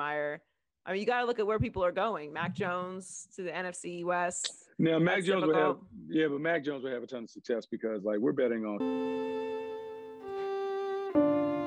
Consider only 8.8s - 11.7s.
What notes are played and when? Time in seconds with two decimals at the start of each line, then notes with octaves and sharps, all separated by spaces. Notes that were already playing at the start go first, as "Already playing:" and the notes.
Already playing: C4 A4
10.24 G4
11.15 D4 F4